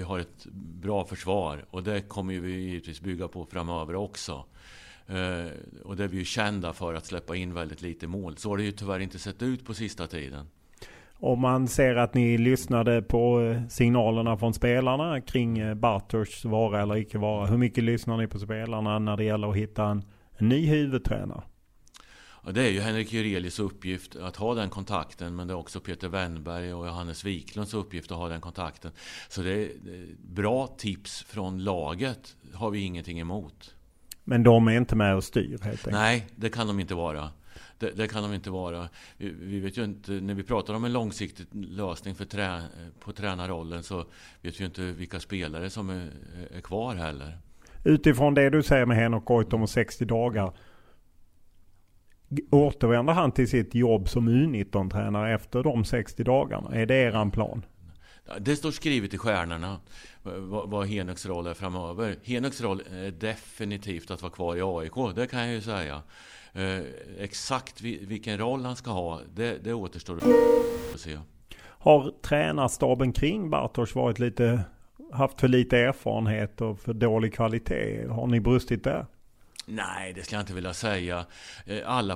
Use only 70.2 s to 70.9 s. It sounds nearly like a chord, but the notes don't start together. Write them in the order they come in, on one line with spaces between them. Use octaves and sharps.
D4 B3 B4 A#4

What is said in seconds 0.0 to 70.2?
har ett bra försvar. Och det kommer vi givetvis bygga på framöver också. Eh, och det är vi ju kända för att släppa in väldigt lite mål. Så har det ju tyvärr inte sett ut på sista tiden. Om man ser att ni lyssnade på eh, signalerna från spelarna kring eh, Bartosz vara eller icke vara. Hur mycket lyssnar ni på spelarna när det gäller att hitta en, en ny huvudtränare? Ja, det är ju Henrik Jurelius uppgift att ha den kontakten men det är också Peter Wennberg och Johannes Wiklunds uppgift att ha den kontakten. Så det är bra tips från laget har vi ingenting emot. Men de är inte med och styr helt enkelt? Nej, det kan de inte vara. Det, det, kan de inte vara. Vi, vet ju inte, när vi pratar om en långsiktig lösning för trä, på tränarrollen så vet vi inte vilka spelare som är, är kvar heller. Utifrån det du säger med Henok Goitom och 60 dagar. Återvänder han till sitt jobb som U19-tränare efter de 60 dagarna? Är det eran plan? Det står skrivet i stjärnorna vad, vad Henoks roll är framöver. Henoks roll är definitivt att vara kvar i AIK, det kan jag ju säga. Eh, exakt vilken roll han ska ha, det, det återstår